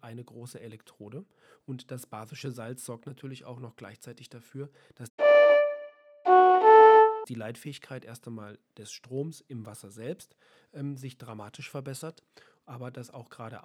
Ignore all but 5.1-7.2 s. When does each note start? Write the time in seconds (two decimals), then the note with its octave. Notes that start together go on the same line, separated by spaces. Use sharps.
5.21 D5
6.27 F#4
6.64 A4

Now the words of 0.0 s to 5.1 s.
eine große Elektrode und das basische Salz sorgt natürlich auch noch gleichzeitig dafür, dass